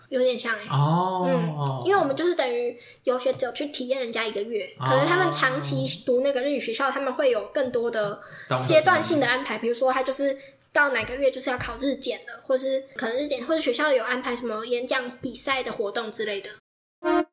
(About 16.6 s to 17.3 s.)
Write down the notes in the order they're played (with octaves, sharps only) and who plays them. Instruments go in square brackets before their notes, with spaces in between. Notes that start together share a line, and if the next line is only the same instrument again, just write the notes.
[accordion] D#4 F4